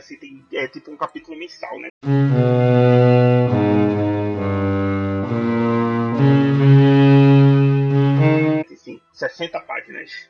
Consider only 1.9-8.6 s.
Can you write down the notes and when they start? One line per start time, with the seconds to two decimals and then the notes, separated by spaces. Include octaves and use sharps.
2.04 C#3
2.33 B2
3.50 G#2
3.95 G#2
4.39 G2
5.27 A#2
6.15 C#3
6.60 C#3
7.91 C#3
8.20 D#3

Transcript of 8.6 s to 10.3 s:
Tem assim, 60 páginas.